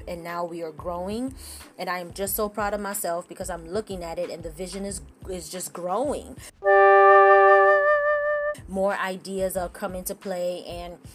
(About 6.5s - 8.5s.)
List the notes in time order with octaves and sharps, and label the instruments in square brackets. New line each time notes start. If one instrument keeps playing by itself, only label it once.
[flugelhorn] G4 [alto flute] D5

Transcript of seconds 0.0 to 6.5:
And now we are growing, and I am just so proud of myself because I'm looking at it, and the vision is is just growing.